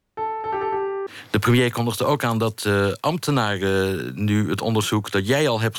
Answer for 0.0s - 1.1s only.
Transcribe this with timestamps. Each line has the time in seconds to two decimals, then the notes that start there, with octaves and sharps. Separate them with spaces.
0.17 A4
0.44 A4
0.52 G4
0.61 A4
0.72 G4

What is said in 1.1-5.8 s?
De premier kondigde ook aan dat uh, ambtenaren nu het onderzoek dat jij al hebt